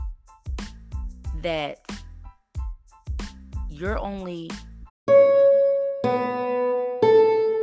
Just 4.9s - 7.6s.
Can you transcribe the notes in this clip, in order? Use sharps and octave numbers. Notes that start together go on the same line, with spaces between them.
C#5
B3
A4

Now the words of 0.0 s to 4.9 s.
that you're only